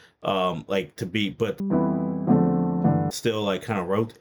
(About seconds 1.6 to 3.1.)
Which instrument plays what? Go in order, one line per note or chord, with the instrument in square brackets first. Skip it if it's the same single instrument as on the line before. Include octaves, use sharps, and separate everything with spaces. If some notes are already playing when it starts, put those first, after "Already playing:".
Already playing: [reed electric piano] G3
[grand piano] F2 E3 B3 E4
[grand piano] E2 D3 A3 C4 [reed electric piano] F3
[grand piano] G2 D3 A3 [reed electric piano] E3